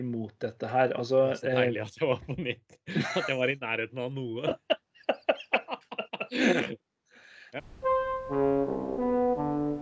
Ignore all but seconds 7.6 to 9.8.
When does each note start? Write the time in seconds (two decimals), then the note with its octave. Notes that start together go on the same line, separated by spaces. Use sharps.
7.85 C5
8.30 C#3
8.66 C2
8.97 B3
9.36 D3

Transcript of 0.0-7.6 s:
mot dette her. Altså, Det er så deilig at jeg var på nipp. At jeg var i nærheten av noe. ja.